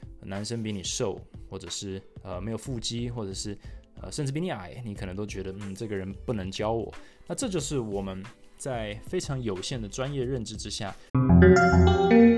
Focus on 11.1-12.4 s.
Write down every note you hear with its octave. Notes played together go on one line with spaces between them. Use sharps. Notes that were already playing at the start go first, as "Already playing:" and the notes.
C3
F2
F#3
F5
F2
G4
A#3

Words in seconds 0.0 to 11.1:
男生比你瘦，或者是呃没有腹肌，或者是呃甚至比你矮，你可能都觉得嗯这个人不能教我。那这就是我们在非常有限的专业认知之下